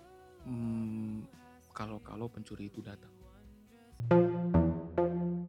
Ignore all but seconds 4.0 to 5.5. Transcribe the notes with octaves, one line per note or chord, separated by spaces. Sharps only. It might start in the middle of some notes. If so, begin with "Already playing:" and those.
Already playing: A#2
F3
E2
F3